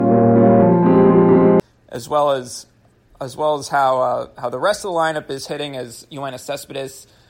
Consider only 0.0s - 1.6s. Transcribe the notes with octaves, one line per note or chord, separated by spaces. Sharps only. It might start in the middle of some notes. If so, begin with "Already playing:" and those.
Already playing: A#2 G3 C#4 F4
A#2
G3 C#4 F4
F3
G#3 C4 G4
F3
G#3 C4 G4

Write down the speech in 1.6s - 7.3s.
as well as as well as how uh, how the rest of the lineup is hitting. As Yoenis Cespedes,